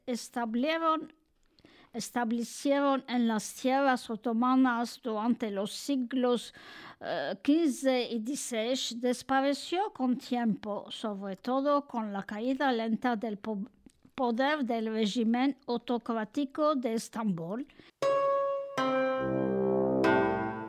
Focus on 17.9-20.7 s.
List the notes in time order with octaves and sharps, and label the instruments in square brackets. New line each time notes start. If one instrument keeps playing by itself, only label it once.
[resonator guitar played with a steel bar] C#5
C4
[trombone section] C2
[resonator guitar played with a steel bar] A2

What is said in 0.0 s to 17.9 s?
establecieron, establecieron en las tierras otomanas durante los siglos eh, XV y XVI desapareció con tiempo, sobre todo con la caída lenta del po- poder del régimen autocrático de Estambul